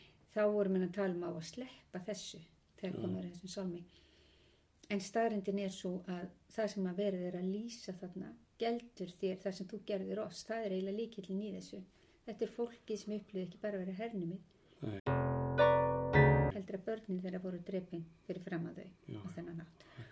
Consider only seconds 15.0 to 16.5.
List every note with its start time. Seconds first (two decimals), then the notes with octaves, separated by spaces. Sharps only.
15.06 F1
15.58 B4 D5 A#5 C#6
16.13 D2 C#3 D#4 A6 B6